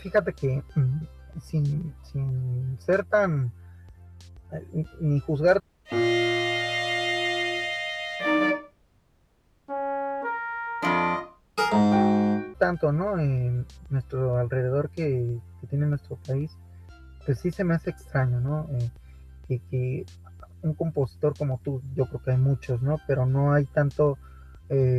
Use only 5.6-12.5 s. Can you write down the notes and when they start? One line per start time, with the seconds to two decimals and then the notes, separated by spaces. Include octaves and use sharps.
5.92 A#2 D#5 F5
8.21 D#4 D5
9.70 C#4
10.23 A#4
10.82 F2 D4 F4 D#5
11.58 G#4 A#4
11.72 G#2 A#5
11.92 F#4 G5